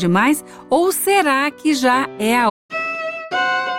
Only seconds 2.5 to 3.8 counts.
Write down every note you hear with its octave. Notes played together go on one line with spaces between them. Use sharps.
E5
C5 F#5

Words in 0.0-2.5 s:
demais? Ou será que já é a